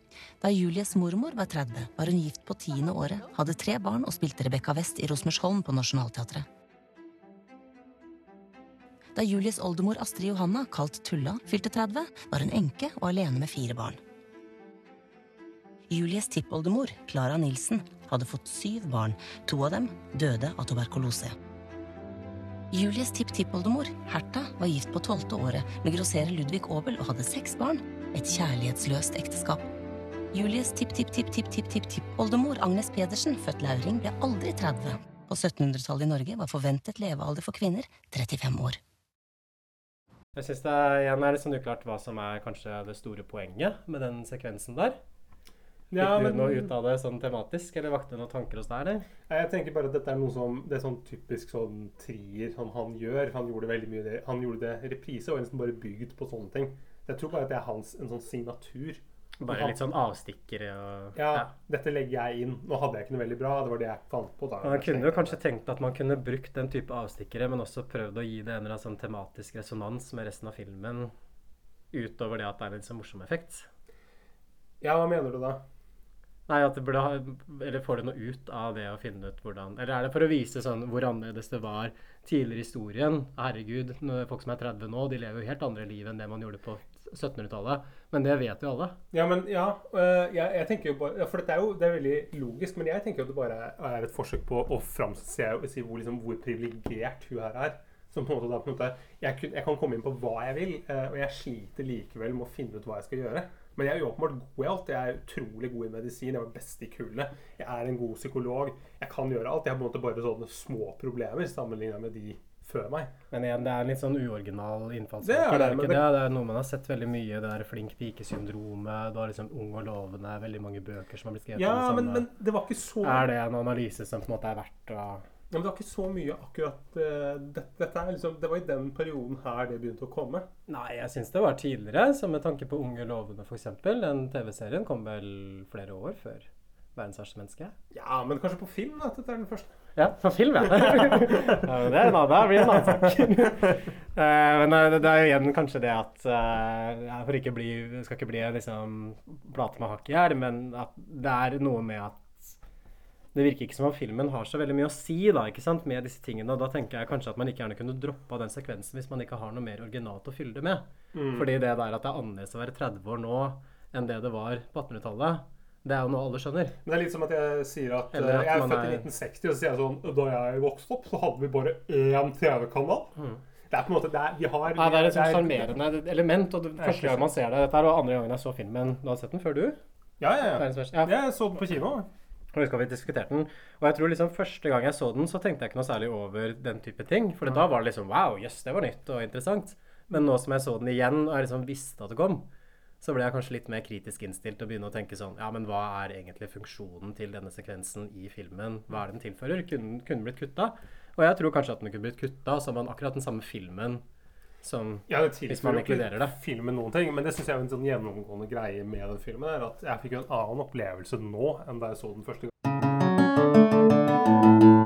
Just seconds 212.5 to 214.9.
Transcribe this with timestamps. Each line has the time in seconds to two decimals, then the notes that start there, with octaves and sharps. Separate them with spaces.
212.65 C#3
212.82 C#3
213.00 F#3
213.18 C#4
213.36 D3
213.54 A3
213.71 D3
213.90 D3
214.08 B3
214.26 A2
214.43 A2
214.61 A2